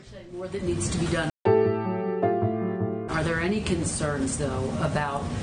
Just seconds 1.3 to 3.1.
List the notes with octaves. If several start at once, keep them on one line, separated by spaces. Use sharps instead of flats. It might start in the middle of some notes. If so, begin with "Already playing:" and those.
A2 G4 A4
A2
F#3
F#3
A2 F4 G4
A2
F#3
A2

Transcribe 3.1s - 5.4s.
Are there any concerns, though, about